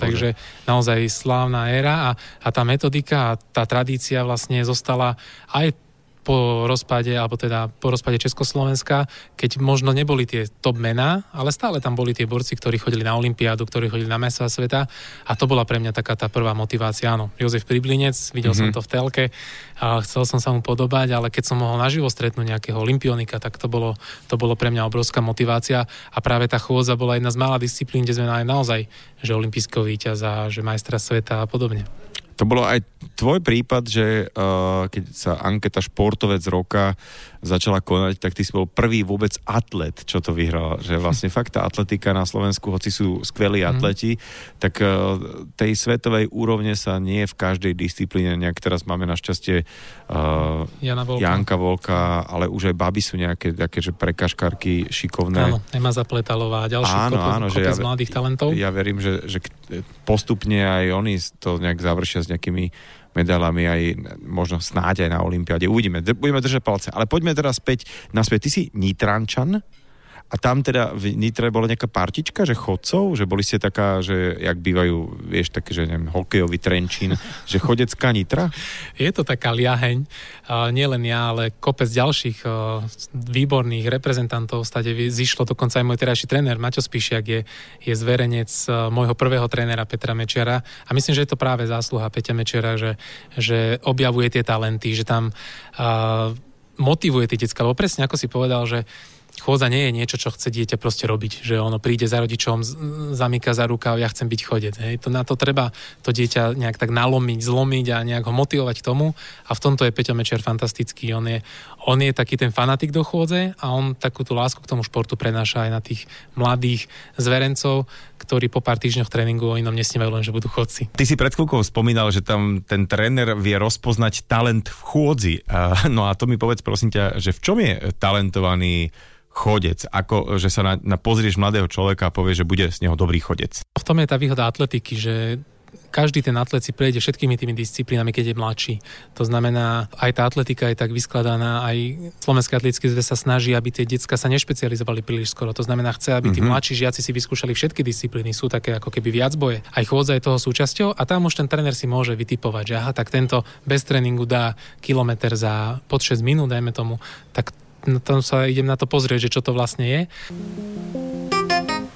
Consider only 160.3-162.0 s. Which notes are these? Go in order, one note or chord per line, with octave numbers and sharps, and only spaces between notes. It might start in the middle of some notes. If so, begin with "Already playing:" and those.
Already playing: F3
G#3
G#3
F3
C4
F3
F3 G4
C4 F4
G#3 D#4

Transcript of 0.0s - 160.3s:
takže naozaj slávna éra a, a tá metodika a tá tradícia vlastne zostala aj po rozpade, alebo teda po rozpade Československa, keď možno neboli tie top mená, ale stále tam boli tie borci, ktorí chodili na Olympiádu, ktorí chodili na mesa sveta a to bola pre mňa taká tá prvá motivácia. Áno, Jozef Priblinec, videl mm-hmm. som to v telke a chcel som sa mu podobať, ale keď som mohol naživo stretnúť nejakého olimpionika, tak to bolo, to bolo pre mňa obrovská motivácia a práve tá chôdza bola jedna z mála disciplín, kde sme mali naozaj, že olimpijského víťaza, že majstra sveta a podobne. To bolo aj tvoj prípad, že uh, keď sa anketa športovec roka začala konať, tak ty si bol prvý vôbec atlet, čo to vyhral. Že vlastne fakt tá atletika na Slovensku, hoci sú skvelí atleti, tak uh, tej svetovej úrovne sa nie v každej disciplíne, nejak teraz máme našťastie uh, Jana Volka. Janka Volka, ale už aj baby sú nejaké také, že prekažkarky šikovné. Áno, Ema Zapletalová a ďalší Áno, kopec, áno, že kopec ja- mladých talentov. Ja verím, že, že postupne aj oni to nejak završia s nejakými medailami aj možno snáď aj na Olympiáde. Uvidíme, budeme držať palce. Ale poďme teraz späť naspäť. Ty si Nitrančan a tam teda v Nitre bola nejaká partička, že chodcov, že boli ste taká, že jak bývajú, vieš, také, že neviem, hokejový Trenčín, že chodecká Nitra? Je to taká liaheň, uh, nielen ja, ale kopec ďalších uh, výborných reprezentantov stade. Zišlo, dokonca aj môj terajší tréner Maťo Spíšiak je, je zverenec uh, môjho prvého trénera Petra Mečiara a myslím, že je to práve zásluha Peťa Mečiara, že, že objavuje tie talenty, že tam uh, motivuje tie decka, lebo presne ako si povedal, že chôdza nie je niečo, čo chce dieťa proste robiť, že ono príde za rodičom, z- zamyka za rukav, ja chcem byť chodec. Hej. To na to treba to dieťa nejak tak nalomiť, zlomiť a nejak ho motivovať k tomu a v tomto je Peťo Mečer fantastický. On je, on je taký ten fanatik do chôdze a on takú tú lásku k tomu športu prenáša aj na tých mladých zverencov, ktorí po pár týždňoch tréningu o inom nesnívajú len, že budú chodci. Ty si pred chvíľkou spomínal, že tam ten tréner vie rozpoznať talent v chôdzi. No a to mi povedz prosím ťa, že v čom je talentovaný chodec? Ako, že sa na, na pozrieš mladého človeka a povieš, že bude z neho dobrý chodec. V tom je tá výhoda atletiky, že každý ten atlet si prejde všetkými tými disciplínami, keď je mladší. To znamená, aj tá atletika je tak vyskladaná, aj Slovenské atletické zväz sa snaží, aby tie decka sa nešpecializovali príliš skoro. To znamená, chce, aby tí mm-hmm. mladší žiaci si vyskúšali všetky disciplíny, sú také ako keby viac boje. Aj chôdza je toho súčasťou a tam už ten tréner si môže vytipovať, že aha, tak tento bez tréningu dá kilometr za pod 6 minút, dajme tomu, tak tam sa idem na to pozrieť, že čo to vlastne je.